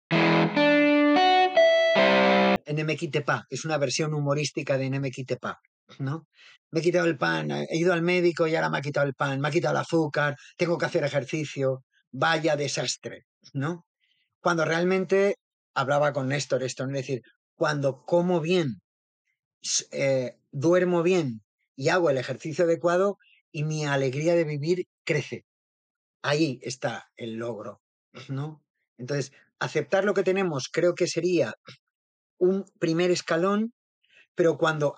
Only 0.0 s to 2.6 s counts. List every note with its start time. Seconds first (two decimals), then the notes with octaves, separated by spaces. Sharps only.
0.12 E3 G#3
0.57 D4
1.16 F#4
1.57 E5
1.95 G3 C5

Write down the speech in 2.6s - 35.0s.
en Pa, es una versión humorística de Pa. ¿no? Me he quitado el pan, he ido al médico y ahora me ha quitado el pan, me ha quitado el azúcar, tengo que hacer ejercicio, vaya desastre, ¿no? Cuando realmente hablaba con Néstor esto, es decir, cuando como bien, eh, duermo bien y hago el ejercicio adecuado y mi alegría de vivir crece, ahí está el logro, ¿no? Entonces, aceptar lo que tenemos creo que sería un primer escalón, pero cuando